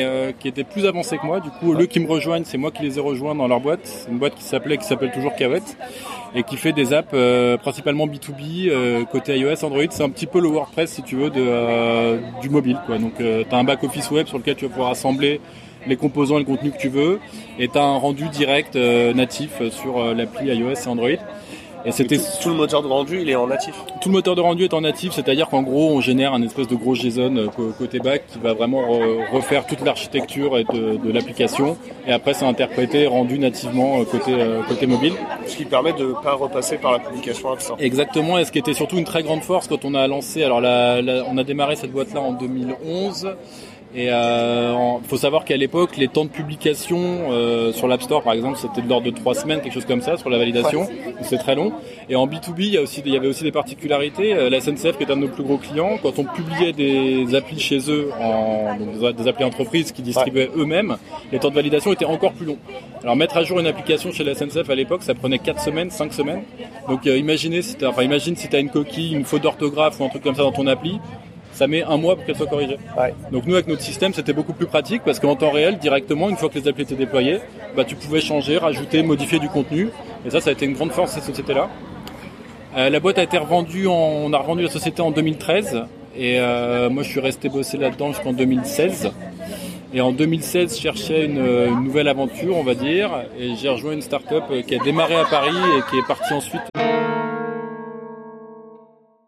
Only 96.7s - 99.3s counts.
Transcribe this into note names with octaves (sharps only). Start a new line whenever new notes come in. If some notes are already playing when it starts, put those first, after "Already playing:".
D#3 A3 A#3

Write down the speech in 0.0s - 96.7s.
euh, qui étaient plus avancés que moi. Du coup, au lieu qu'ils me rejoignent, c'est moi qui les ai rejoints dans leur boîte. Une boîte qui s'appelait, qui s'appelle toujours Kavet, et qui fait des apps euh, principalement B2B, euh, côté iOS, Android. C'est un petit peu le WordPress, si tu veux, du mobile. Quoi. Donc, tu as un back-office web sur lequel tu vas pouvoir assembler les composants et le contenu que tu veux, et tu as un rendu direct natif sur l'appli iOS et Android. Et c'était tout, le moteur de rendu, il est en natif. Tout le moteur de rendu est en natif, c'est-à-dire qu'en gros, on génère un espèce de gros JSON euh, côté back qui va vraiment refaire toute l'architecture de, l'application. Et après, c'est interprété, rendu nativement euh, côté euh, côté mobile. Ce qui permet de ne pas repasser par la publication App Store. Exactement. Et ce qui était surtout une très grande force quand on a lancé. Alors, on a démarré cette boîte-là en 2011. Et il euh, faut savoir qu'à l'époque, les temps de publication euh, sur l'App Store, par exemple, c'était de l'ordre de trois semaines, quelque chose comme ça, sur la validation. C'est très long. Et en B2B, il y, a aussi, il y avait aussi des particularités. Euh, la SNCF, qui est un de nos plus gros clients, quand on publiait des applis chez eux, en, donc des applis entreprises qui distribuaient eux-mêmes, les temps de validation étaient encore plus longs. Alors mettre à jour une application chez la SNCF à l'époque, ça prenait 4 semaines, 5 semaines. Donc imaginez si enfin, imagine si tu as une coquille, une faute d'orthographe ou un truc comme ça dans ton appli, ça met un mois pour qu'elle soit corrigée. Donc nous avec notre système c'était beaucoup plus pratique parce qu'en temps réel directement une fois que les applis étaient déployés, bah, tu pouvais changer, rajouter, modifier du contenu et ça ça a été une grande force cette société là. Euh, la boîte a été revendue, on a revendu la société en 2013 et euh, moi je suis resté bosser là-dedans jusqu'en 2016. Et en 2016, je cherchais une, une, nouvelle aventure, on va dire, et j'ai rejoint une start-up qui a démarré à Paris et qui est partie ensuite